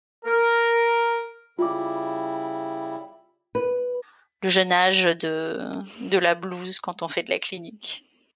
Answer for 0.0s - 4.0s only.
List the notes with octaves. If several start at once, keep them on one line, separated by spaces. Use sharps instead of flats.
A#4
C#3 G3 E4 F4 D6
B4